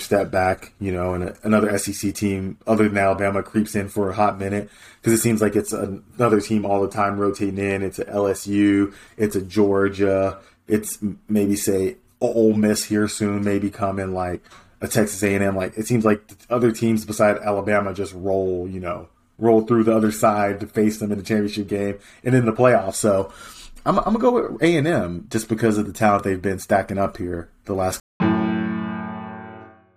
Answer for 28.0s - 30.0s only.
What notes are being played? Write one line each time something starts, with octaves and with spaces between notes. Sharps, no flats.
F#2 A2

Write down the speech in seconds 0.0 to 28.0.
step back, you know, and a, another SEC team other than Alabama creeps in for a hot minute because it seems like it's another team all the time rotating in. It's a LSU, it's a Georgia, it's maybe say Ole Miss here soon, maybe coming like a Texas A&M. Like it seems like other teams beside Alabama just roll, you know, roll through the other side to face them in the championship game and in the playoffs. So I'm, I'm gonna go with A and M just because of the talent they've been stacking up here the last